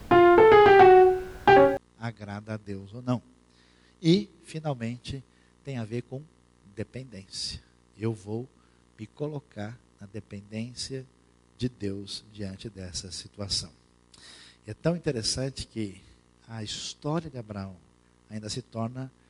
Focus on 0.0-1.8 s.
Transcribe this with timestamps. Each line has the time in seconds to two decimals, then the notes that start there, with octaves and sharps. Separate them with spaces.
0.11 F4
0.38 A4
0.52 G#4
0.66 G4
0.79 F#4
1.47 G4
1.56 C#4